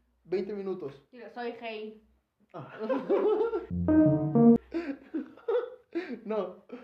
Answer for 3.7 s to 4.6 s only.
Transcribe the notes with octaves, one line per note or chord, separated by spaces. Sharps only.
F2
D#4
D3
A#3